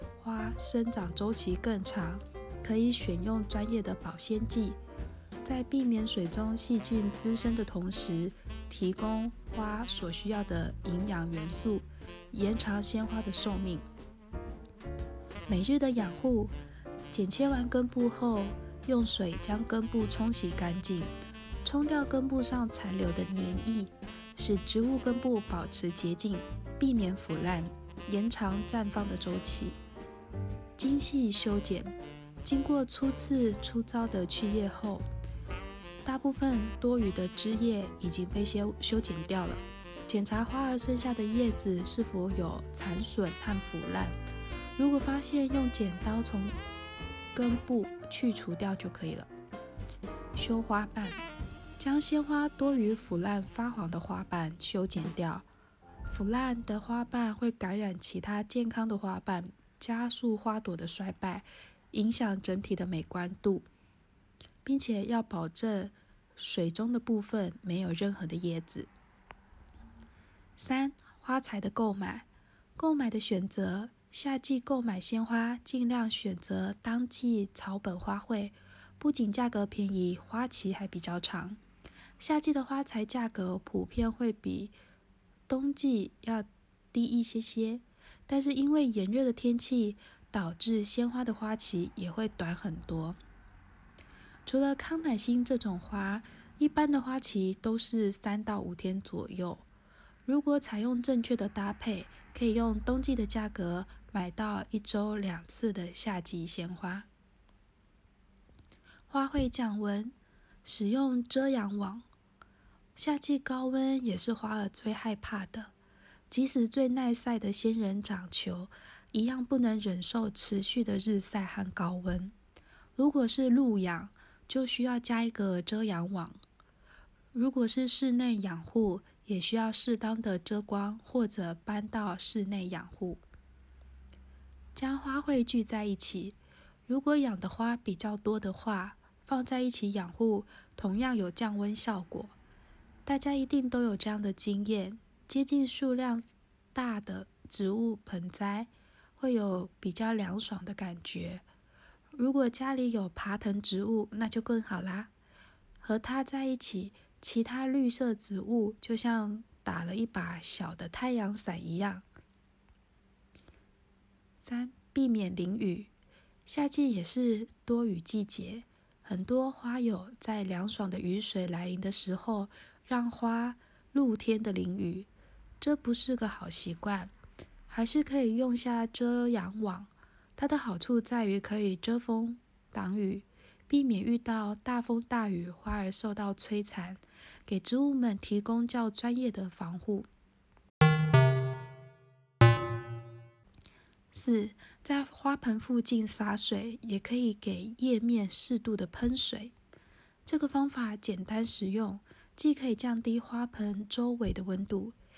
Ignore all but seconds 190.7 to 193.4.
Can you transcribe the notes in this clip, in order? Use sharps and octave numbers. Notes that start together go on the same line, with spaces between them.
D#3
C3
A#2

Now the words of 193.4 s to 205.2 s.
四，在花盆附近洒水，也可以给叶面适度的喷水。这个方法简单实用，既可以降低花盆周围的温度，